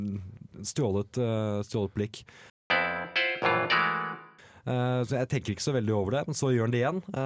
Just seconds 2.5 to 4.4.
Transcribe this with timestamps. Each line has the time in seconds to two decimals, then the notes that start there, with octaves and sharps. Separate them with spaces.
2.70 F2 B3 C4 E4 D5
3.16 E4 F4 C5 F#5
3.42 A#1 F#2 A2 E3 F4
3.70 E3 G#3 A3 F#4 A#4 D5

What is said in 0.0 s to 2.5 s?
stjålet, stjålet blikk.